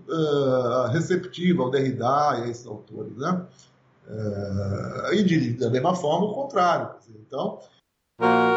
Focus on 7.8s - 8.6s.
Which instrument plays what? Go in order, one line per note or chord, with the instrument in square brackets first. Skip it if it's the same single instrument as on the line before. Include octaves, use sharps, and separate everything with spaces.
[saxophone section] A#2 F3 A#3 F#4 A#4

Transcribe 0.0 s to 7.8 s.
uh, receptivo ao Derrida e a esses autores. Né? Uh, e de, da mesma forma, o contrário. Então,